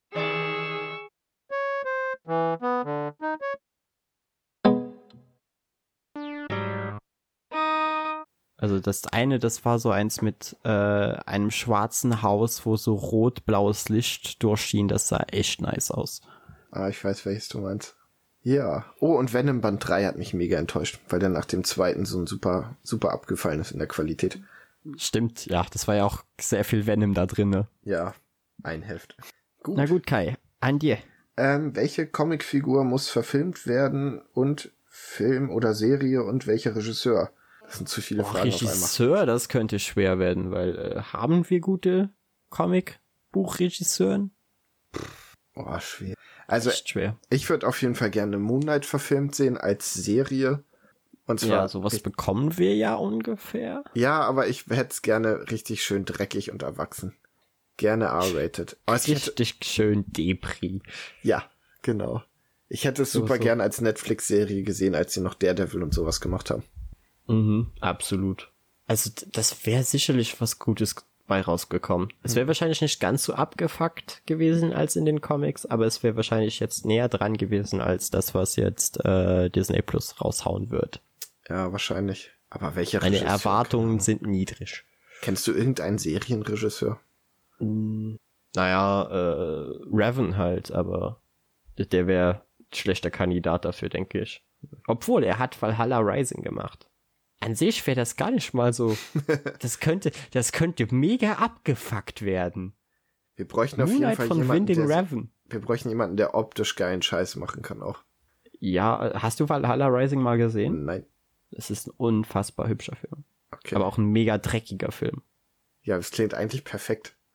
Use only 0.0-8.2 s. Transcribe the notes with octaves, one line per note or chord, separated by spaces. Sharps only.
C3 D#3 G#4 D5 C#6 E6
C#5
C5
E3
B3
D3
D#4
C#5
G#3 B3
D4
G#2 F#3 G3
D#4 D#6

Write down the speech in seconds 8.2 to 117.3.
Also das eine, das war so eins mit äh, einem schwarzen Haus, wo so rot-blaues Licht durchschien. Das sah echt nice aus. Ah, ich weiß, welches du meinst. Ja. Oh, und Venom Band 3 hat mich mega enttäuscht, weil der nach dem zweiten so ein super, super abgefallen ist in der Qualität. Stimmt, ja, das war ja auch sehr viel Venom da drin, ne? Ja, ein Heft. Gut. Na gut, Kai, an dir. Ähm, welche Comicfigur muss verfilmt werden und Film oder Serie und welcher Regisseur? Das sind zu viele oh, Fragen Regisseur, das könnte schwer werden, weil äh, haben wir gute Comic-Buchregisseuren? Oh, schwer. Also schwer. ich würde auf jeden Fall gerne Moonlight verfilmt sehen als Serie. Und zwar ja, sowas bekommen wir ja ungefähr. Ja, aber ich hätte es gerne richtig schön dreckig und erwachsen. Gerne R-rated. Oh, richtig hätte, schön Depri. Ja, genau. Ich hätte es so, super so. gern als Netflix-Serie gesehen, als sie noch Daredevil und sowas gemacht haben. Mhm, absolut. Also das wäre sicherlich was Gutes bei rausgekommen. Es wäre hm. wahrscheinlich nicht ganz so abgefuckt gewesen als in den Comics, aber es wäre wahrscheinlich jetzt näher dran gewesen als das, was jetzt äh, Disney Plus raushauen wird. Ja, wahrscheinlich. Aber welche Meine Erwartungen sind niedrig. Kennst du irgendeinen Serienregisseur? Hm, naja, äh, Raven halt, aber der wäre schlechter Kandidat dafür, denke ich. Obwohl, er hat Valhalla Rising gemacht. An sich wäre das gar nicht mal so. Das könnte, das könnte mega abgefuckt werden. Wir bräuchten auf Moonlight jeden Fall von jemanden, Winding der, Raven. Wir bräuchten jemanden, der optisch geilen Scheiß machen kann auch. Ja, hast du Valhalla Rising mal gesehen? Nein. Es ist ein unfassbar hübscher Film. Okay. Aber auch ein mega dreckiger Film. Ja, es klingt eigentlich perfekt.